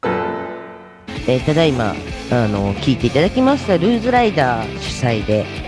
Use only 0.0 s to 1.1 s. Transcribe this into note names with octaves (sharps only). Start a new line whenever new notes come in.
F#2 A#2 A4 B4 E6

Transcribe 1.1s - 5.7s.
えーただいま、あの、聞いていただきましたルーズライダー主催で、